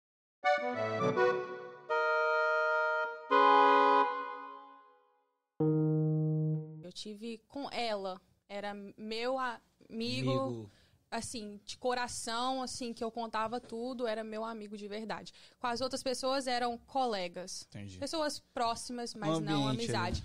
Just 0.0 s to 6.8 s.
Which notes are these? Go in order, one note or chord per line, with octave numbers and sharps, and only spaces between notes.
D5 F#5
B3
A2 E5
B2 D3 F#3 D6
F#4 B4
A#4 D#5
C#4 G#4 B4 C6
D#3